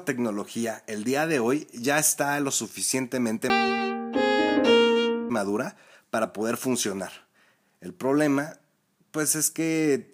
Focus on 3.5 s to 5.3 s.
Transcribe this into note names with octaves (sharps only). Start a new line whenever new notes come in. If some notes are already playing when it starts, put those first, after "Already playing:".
Already playing: A#3 G4
C4 G#4
D#4
D4
C4
A#3 A#4